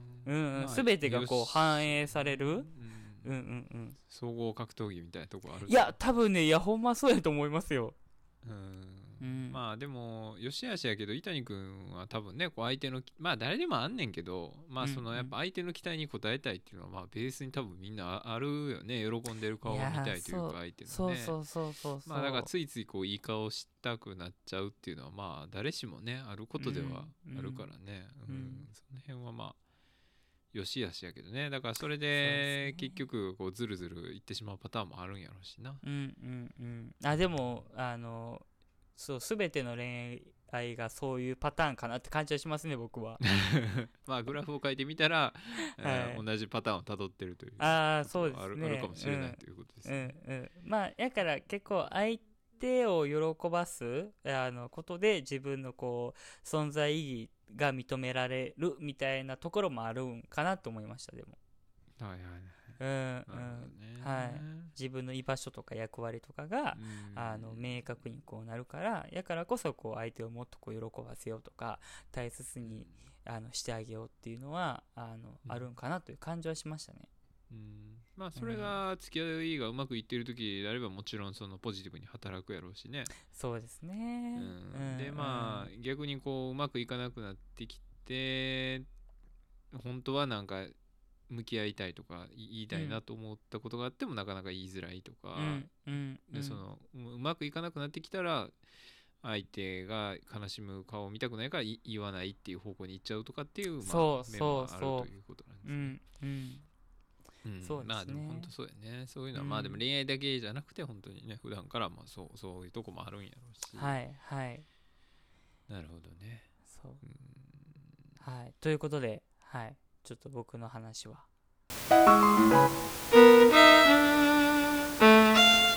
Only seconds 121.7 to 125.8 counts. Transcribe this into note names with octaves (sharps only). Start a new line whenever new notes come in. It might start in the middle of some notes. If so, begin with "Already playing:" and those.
E4 D#5 F#5
G#3 C#6 E6
C6 D#6
A2
C#3 B4 G#5 B5
B3 A#4
D#4 E5
D4
A3
F5